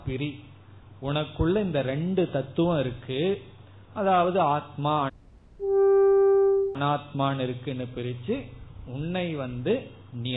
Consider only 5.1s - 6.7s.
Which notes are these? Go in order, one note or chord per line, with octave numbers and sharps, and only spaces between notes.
G4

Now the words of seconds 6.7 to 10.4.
அனாத்மான்னு இருக்குன்னு பிரிச்சு உன்னை வந்து நீ